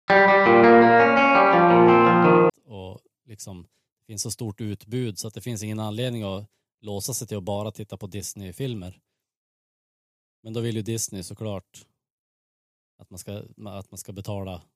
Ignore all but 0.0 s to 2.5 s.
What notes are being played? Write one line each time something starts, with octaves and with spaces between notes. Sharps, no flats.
G3
G3
A#2
A#3
A#3
C#4
C#4
G3
F3
A#2
C4
F3
D#3